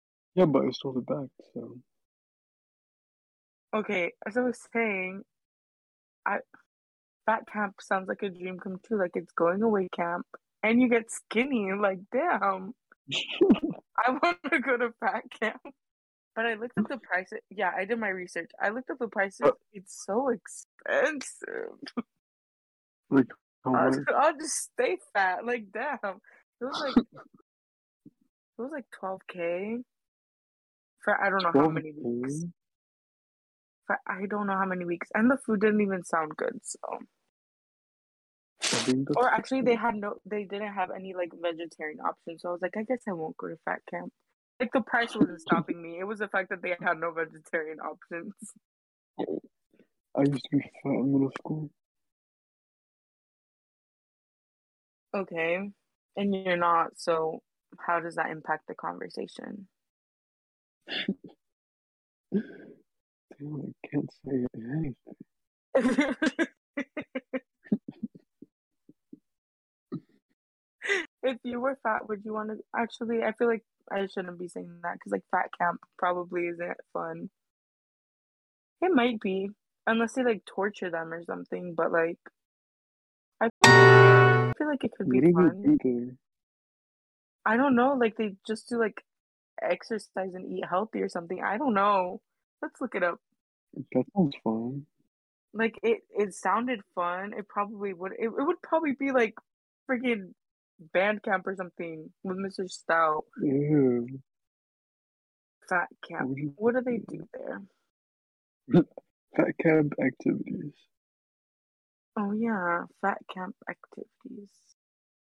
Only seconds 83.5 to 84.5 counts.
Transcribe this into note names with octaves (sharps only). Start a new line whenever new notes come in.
D2 B2 G3 F#4 G4 A4 A#5